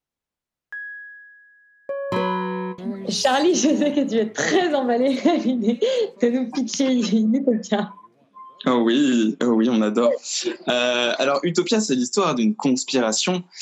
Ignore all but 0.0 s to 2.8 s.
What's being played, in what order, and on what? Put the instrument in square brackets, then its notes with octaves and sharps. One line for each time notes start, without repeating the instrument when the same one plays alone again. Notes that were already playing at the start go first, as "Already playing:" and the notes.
[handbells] G#6
C#5
[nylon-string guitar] F#3 B4 [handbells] B5 C6